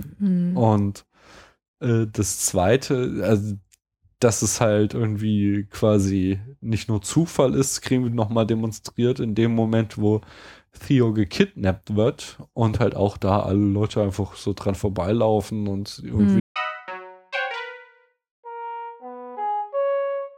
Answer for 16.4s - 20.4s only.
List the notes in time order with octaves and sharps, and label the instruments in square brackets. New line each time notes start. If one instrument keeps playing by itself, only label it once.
[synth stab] D#5 F#5 B5 E6
F#3
C5 C#5 F#5 G5
A#4 B4
[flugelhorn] A#4
B3
G#4
C#5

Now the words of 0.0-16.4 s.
Mhm. Und äh, das zweite, also dass es halt irgendwie quasi nicht nur Zufall ist, kriegen wir nochmal demonstriert in dem Moment, wo Theo gekidnappt wird und halt auch da alle Leute einfach so dran vorbeilaufen und irgendwie